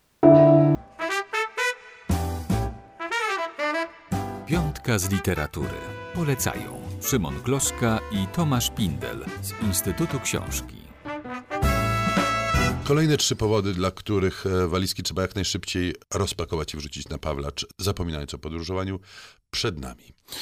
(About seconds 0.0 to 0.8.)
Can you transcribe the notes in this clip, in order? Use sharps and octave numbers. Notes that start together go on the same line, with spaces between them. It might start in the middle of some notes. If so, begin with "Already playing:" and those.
D3 E4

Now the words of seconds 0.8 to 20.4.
Piątka z literatury. Polecają Szymon Gloszka i Tomasz Pindel z Instytutu Książki. Kolejne trzy powody, dla których e, walizki trzeba jak najszybciej rozpakować i wrzucić na Pawlacz, zapominając o podróżowaniu, przed nami.